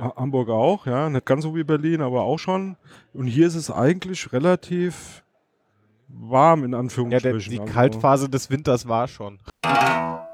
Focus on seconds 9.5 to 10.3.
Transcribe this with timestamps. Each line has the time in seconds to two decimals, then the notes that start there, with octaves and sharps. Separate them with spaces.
9.63 E2
9.69 C#3
9.75 A#2
9.81 C3
9.86 E2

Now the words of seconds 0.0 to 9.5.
Ha- Hamburg auch, ja. Nicht ganz so wie Berlin, aber auch schon. Und hier ist es eigentlich relativ warm, in Ja, der, Anführungsstrichen. die Also, Kaltphase des Winters war schon.